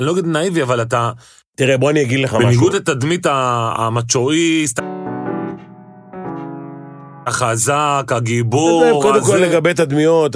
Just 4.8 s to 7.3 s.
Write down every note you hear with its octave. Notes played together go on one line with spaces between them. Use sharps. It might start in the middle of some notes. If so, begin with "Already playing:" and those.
Already playing: D3 F#3
B2 D3
E3 G3
F#3
C#3 E3